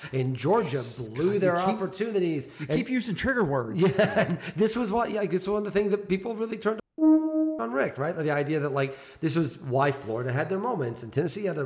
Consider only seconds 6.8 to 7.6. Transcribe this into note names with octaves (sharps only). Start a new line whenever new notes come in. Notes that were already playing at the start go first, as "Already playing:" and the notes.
D#4